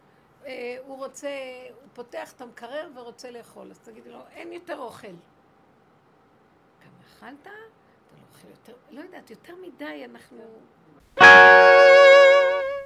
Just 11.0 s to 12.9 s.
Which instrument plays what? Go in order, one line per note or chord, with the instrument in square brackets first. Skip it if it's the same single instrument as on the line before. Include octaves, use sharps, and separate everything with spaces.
[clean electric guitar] F#4 A#4 G#5 [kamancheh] C#5